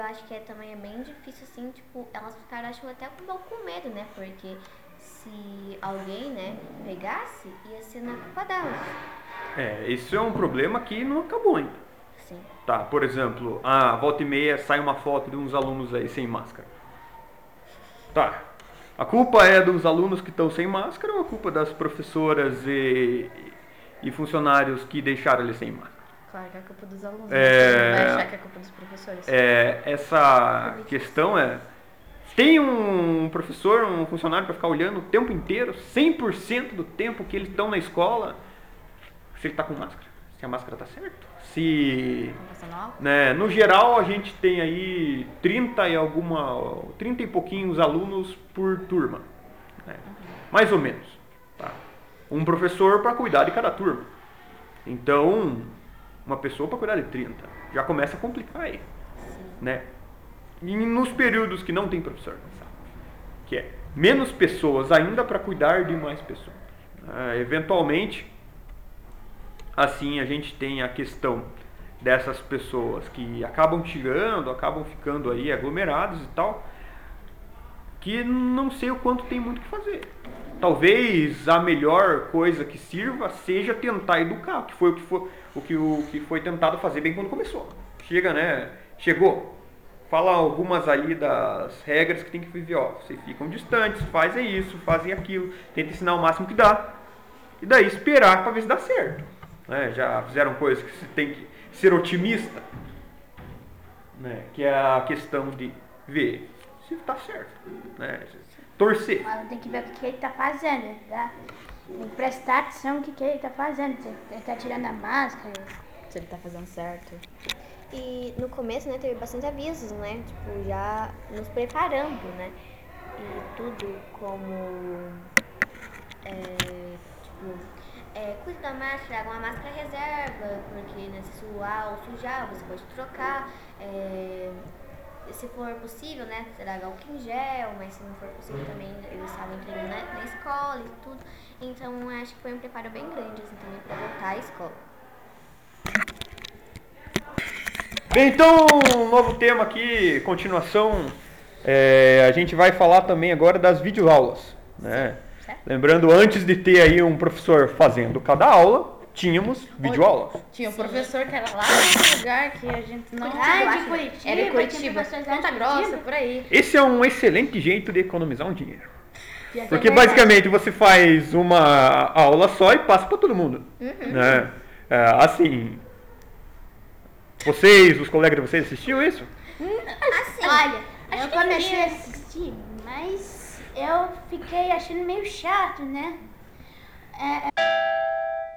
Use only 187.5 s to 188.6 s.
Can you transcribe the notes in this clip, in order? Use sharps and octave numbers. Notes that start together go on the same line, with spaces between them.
E5 G5 G#6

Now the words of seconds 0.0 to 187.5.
eu acho que é, também é bem difícil, assim, tipo, elas ficaram, acho, até um pouco com medo, né? Porque se alguém, né, pegasse, ia ser na culpa delas. É, isso é um problema que não acabou ainda. Sim. Tá, por exemplo, a volta e meia sai uma foto de uns alunos aí sem máscara. Tá. A culpa é dos alunos que estão sem máscara ou a culpa das professoras e, e funcionários que deixaram eles sem máscara? Claro que é culpa dos alunos. É. né? Não vai achar que é culpa dos professores. É, essa questão é. Tem um professor, um funcionário para ficar olhando o tempo inteiro, 100% do tempo que eles estão na escola, se ele está com máscara, se a máscara está certo, se né, no geral a gente tem aí 30 e alguma 30 e pouquinhos alunos por turma, né? mais ou menos, tá? Um professor para cuidar de cada turma. Então, uma pessoa para cuidar de 30 já começa a complicar aí, né? E nos períodos que não tem professor, sabe? que é menos pessoas ainda para cuidar de mais pessoas. né? eventualmente, assim a gente tem a questão dessas pessoas que acabam tirando, acabam ficando aí aglomerados e tal, que não sei o quanto tem muito o que fazer. Talvez a melhor coisa que sirva seja tentar educar, que foi o que foi, o que, o que foi tentado fazer bem quando começou. Chega, né? Chegou. Fala algumas ali das regras que tem que viver. Ó, vocês ficam distantes, fazem isso, fazem aquilo, tenta ensinar o máximo que dá. E daí esperar para ver se dá certo. né? Já fizeram coisas que você tem que ser otimista, né? que é a questão de ver se está certo. Né? Torcer. Mas tem que ver o que ele tá fazendo, tá? Tem que prestar atenção no que, que ele tá fazendo. Se ele tá tirando a máscara. Se ele tá fazendo certo. E no começo, né, teve bastante avisos, né? Tipo, já nos preparando, né? E tudo como. É, tipo, é, cuide da máscara, traga uma máscara reserva, porque né, se suar ou sujar, você pode trocar. É, se for possível, né, traga álcool em gel, mas se não for possível também, eles estavam entregando na, na escola e tudo. Então, acho que foi um preparo bem grande, assim, também pra voltar à escola. Bem, então, um novo tema aqui, continuação. é, a gente vai falar também agora das videoaulas. Né? Certo. Lembrando, antes de ter aí um professor fazendo cada aula, tínhamos videoaulas. Tinha um professor que era lá no lugar que a gente não. Ah, de. Curitiba, Era tinha Curitiba. de Ponta Grossa, por aí. Esse é um excelente jeito de economizar um dinheiro. Porque é verdade. basicamente você faz uma aula só e passa para todo mundo. Né? É, assim. Vocês, os colegas de vocês assistiam isso? Assim, Olha, Acho eu que comecei a assistir, mas eu fiquei achando meio chato, né? É,